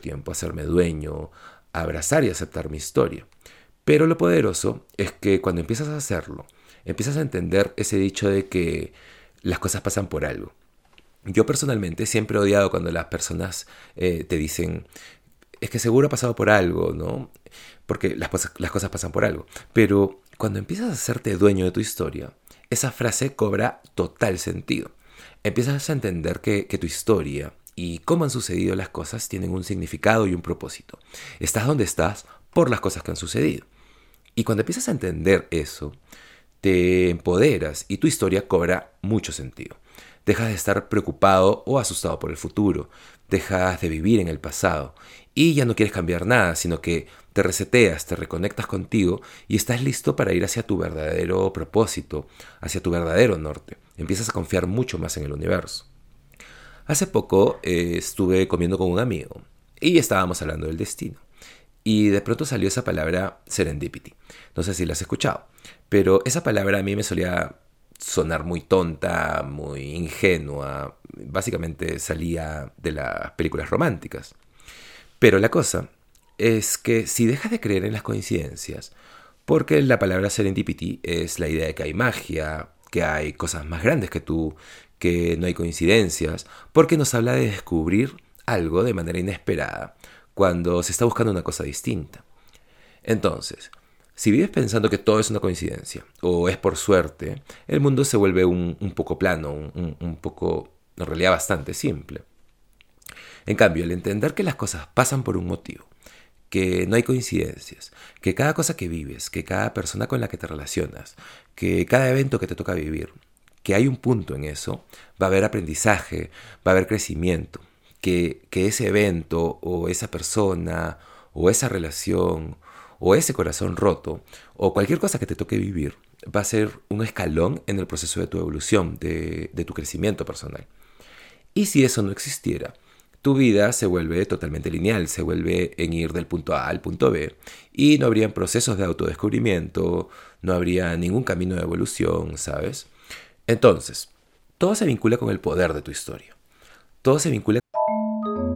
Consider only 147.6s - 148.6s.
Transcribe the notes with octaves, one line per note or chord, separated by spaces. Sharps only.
D#5 E5 A5 B5
A3
G#4 D#6
F2 B3 C#5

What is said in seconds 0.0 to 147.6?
tiempo hacerme dueño, abrazar y aceptar mi historia. Pero lo poderoso es que cuando empiezas a hacerlo, empiezas a entender ese dicho de que las cosas pasan por algo. Yo personalmente siempre he odiado cuando las personas eh, te dicen, es que seguro ha pasado por algo, ¿no? Porque las, las cosas pasan por algo. Pero cuando empiezas a hacerte dueño de tu historia, esa frase cobra total sentido. Empiezas a entender que, que tu historia y cómo han sucedido las cosas tienen un significado y un propósito. Estás donde estás por las cosas que han sucedido. Y cuando empiezas a entender eso, te empoderas y tu historia cobra mucho sentido. Dejas de estar preocupado o asustado por el futuro, dejas de vivir en el pasado y ya no quieres cambiar nada, sino que te reseteas, te reconectas contigo y estás listo para ir hacia tu verdadero propósito, hacia tu verdadero norte. Empiezas a confiar mucho más en el universo. Hace poco eh, estuve comiendo con un amigo y estábamos hablando del destino y de pronto salió esa palabra serendipity. No sé si la has escuchado, pero esa palabra a mí me solía sonar muy tonta, muy ingenua, básicamente salía de las películas románticas. Pero la cosa es que si dejas de creer en las coincidencias, porque la palabra serendipity es la idea de que hay magia, que hay cosas más grandes que tú, que no hay coincidencias, porque nos habla de descubrir algo de manera inesperada, cuando se está buscando una cosa distinta. Entonces, si vives pensando que todo es una coincidencia o es por suerte, el mundo se vuelve un, poco plano, un, poco, en realidad bastante simple. En cambio, el entender que las cosas pasan por un motivo, que no hay coincidencias, que cada cosa que vives, que cada persona con la que te relacionas, que cada evento que te toca vivir, que hay un punto en eso, va a haber aprendizaje, va a haber crecimiento, que ese evento o esa persona o esa relación o ese corazón roto o cualquier cosa que te toque vivir va a ser un escalón en el proceso de tu evolución, de, tu crecimiento personal. Y si eso no existiera, tu vida se vuelve totalmente lineal, se vuelve en ir del punto A al punto B y no habrían procesos de autodescubrimiento, no habría ningún camino de evolución, ¿sabes? Entonces, todo se vincula con el poder de tu historia. Todo se vincula